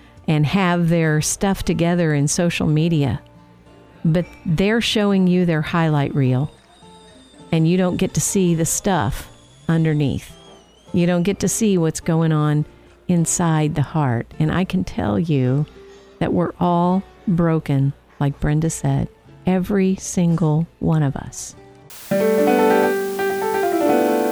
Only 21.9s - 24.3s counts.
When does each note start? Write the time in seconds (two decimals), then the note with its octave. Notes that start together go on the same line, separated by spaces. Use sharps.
22.11 G3
22.20 A3
22.38 D4
22.47 B3
22.59 A4
22.70 G4
22.83 G4
23.19 G4
23.30 G4
23.41 A4
23.54 G4
23.63 F4
23.72 E4
23.81 D4
23.85 A3
23.89 B3
24.07 A3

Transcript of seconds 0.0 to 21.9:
and have their stuff together in social media, but they're showing you their highlight reel, and you don't get to see the stuff underneath. You don't get to see what's going on inside the heart. And I can tell you that we're all broken, like Brenda said, every single one of us.